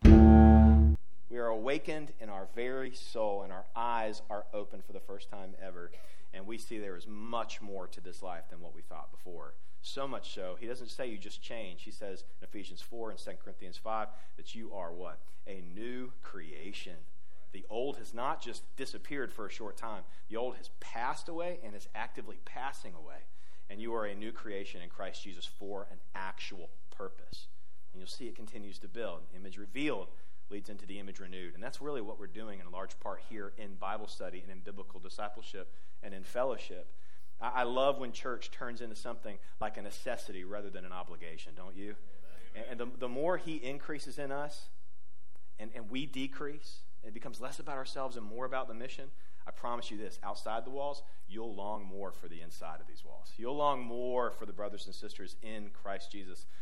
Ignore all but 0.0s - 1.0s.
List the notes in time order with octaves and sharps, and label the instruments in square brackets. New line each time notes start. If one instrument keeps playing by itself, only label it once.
[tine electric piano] D2 [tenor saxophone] A2 [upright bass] E4